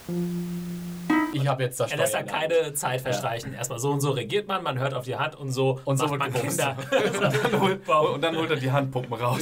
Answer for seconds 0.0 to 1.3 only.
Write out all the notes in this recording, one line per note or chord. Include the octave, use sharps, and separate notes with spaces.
F3
D#4 E4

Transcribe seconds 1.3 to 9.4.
Ich habe jetzt das Er lässt da keine Zeit verstreichen. Ja. Erstmal so und so regiert man, man hört auf die Hand und so und so macht man Kinder. und, dann holt, und dann holt er die Handpumpen raus.